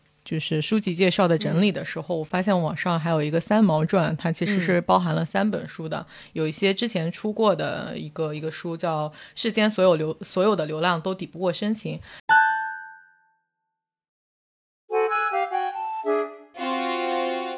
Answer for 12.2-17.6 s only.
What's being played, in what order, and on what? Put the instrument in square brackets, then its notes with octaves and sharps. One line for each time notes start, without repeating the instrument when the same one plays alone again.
[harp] A5 F#6 G6
[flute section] F#4 A4 C5 G#5
G#5 E6 F#6 G#6
G4 F5
F#4 G5 G#5
A5
D4 G#4 E5
[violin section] C4 F4 F#4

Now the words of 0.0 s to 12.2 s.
就是书籍介绍的整理的时候，我发现网上还有一个《三毛传》，它其实是包含了三本书的，有一些之前出过的一个一个书叫《世间所有流所有的流浪都抵不过深情》，